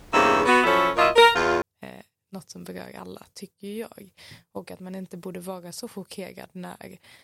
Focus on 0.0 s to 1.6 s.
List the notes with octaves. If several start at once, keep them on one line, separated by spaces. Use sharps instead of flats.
E2 G2 C#3 A#3 C5 E5
B3 F#4
F3 F#3 C#4 E4 A4
A#2 F#3 E4 F4 D#5
A#4
E2 F4